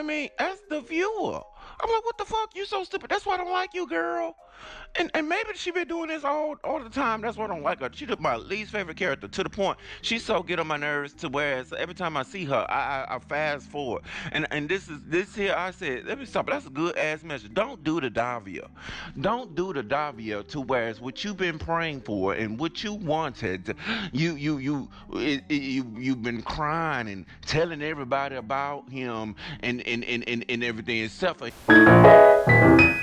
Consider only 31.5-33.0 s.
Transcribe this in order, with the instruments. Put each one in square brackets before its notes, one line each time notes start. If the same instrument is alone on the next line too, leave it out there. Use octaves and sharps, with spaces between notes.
[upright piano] A2 A3 D#4 G#6
A#1
G#4 B4 C#5 D#5 E5
D#1 B6
E2 C3
D#7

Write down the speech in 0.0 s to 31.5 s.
mean? As the viewer, I'm like, what the fuck? You so stupid. That's why I don't like you, girl. And and maybe she been doing this all all the time. That's why I don't like her. She's my least favorite character to the point she's so get on my nerves to where every time I see her, I, I, I fast forward. And and this is this here. I said, let me stop. That's a good ass message. Don't do the Davia. Don't do the Davia to where it's what you've been praying for and what you wanted. You you you it, it, you you've been crying and telling everybody about him and and, and, and and everything except for